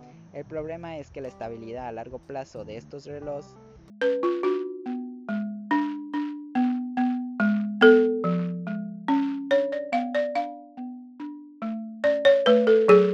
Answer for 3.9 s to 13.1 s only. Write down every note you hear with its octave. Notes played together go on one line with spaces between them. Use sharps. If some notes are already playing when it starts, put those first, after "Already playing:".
Already playing: G#3
C#4 B4
F4
D4 F#4
B3
G#3
D4
D4
B3
B3
G#3
B3 A4
F3
G#3
C#4
D4 C#5
D5
B3 F5
D5
D4 F5
B3
D4
A3
C#4 D5
C#5
A3 B4
A4
F#3 G#4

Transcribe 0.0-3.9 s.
El problema es que la estabilidad a largo plazo de estos relojes